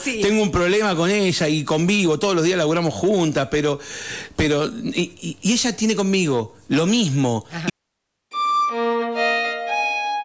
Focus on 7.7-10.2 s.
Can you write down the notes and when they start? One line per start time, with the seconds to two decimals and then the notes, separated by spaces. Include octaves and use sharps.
8.33 D6
8.71 A#3
9.14 D#5 F5
9.68 G#5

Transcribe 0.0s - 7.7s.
Sí. Tengo un problema con ella y convivo, todos los días laburamos juntas, pero. pero y, y- y ella tiene conmigo lo mismo Ajá.